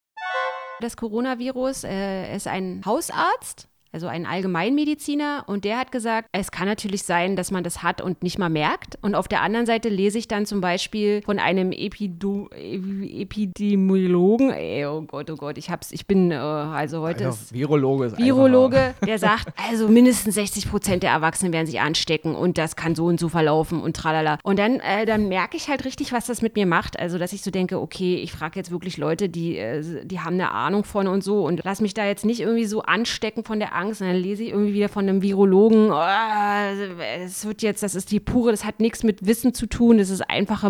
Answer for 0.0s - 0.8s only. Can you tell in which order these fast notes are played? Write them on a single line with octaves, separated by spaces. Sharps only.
A5 F#5 C#6 E5 C5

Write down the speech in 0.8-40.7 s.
das Coronavirus. Er ist ein Hausarzt also ein Allgemeinmediziner, und der hat gesagt, es kann natürlich sein, dass man das hat und nicht mal merkt. Und auf der anderen Seite lese ich dann zum Beispiel von einem Epido Epidemiologen, ey, oh Gott, oh Gott, ich hab's, ich bin, äh, also heute also, ist Virologe, ist Virologe, der sagt, also mindestens 60 Prozent der Erwachsenen werden sich anstecken und das kann so und so verlaufen und tralala. Und dann, äh, dann merke ich halt richtig, was das mit mir macht. Also, dass ich so denke, okay, ich frage jetzt wirklich Leute, die, äh, die haben eine Ahnung von und so und lass mich da jetzt nicht irgendwie so anstecken von der Angst Angst und dann lese ich irgendwie wieder von einem Virologen, oh, es wird jetzt, das ist die pure, das hat nichts mit Wissen zu tun, das ist einfache